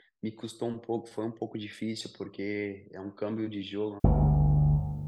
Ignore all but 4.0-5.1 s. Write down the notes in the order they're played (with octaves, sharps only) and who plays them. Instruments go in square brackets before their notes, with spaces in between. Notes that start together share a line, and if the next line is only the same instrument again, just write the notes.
[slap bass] G1 D2